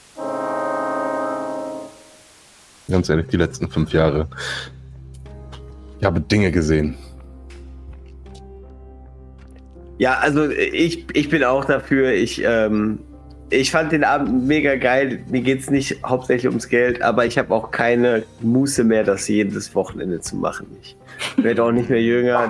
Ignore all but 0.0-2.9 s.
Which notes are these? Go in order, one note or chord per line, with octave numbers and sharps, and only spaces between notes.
A2 C#3 C4 C#4 D#4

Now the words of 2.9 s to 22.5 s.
ganz ehrlich, die letzten fünf Jahre. Ich habe Dinge gesehen. Ja, also ich, ich bin auch dafür. Ich, ähm, ich fand den Abend mega geil. Mir geht es nicht hauptsächlich ums Geld, aber ich habe auch keine Muße mehr, das jedes Wochenende zu machen. Ich werde auch nicht mehr jünger.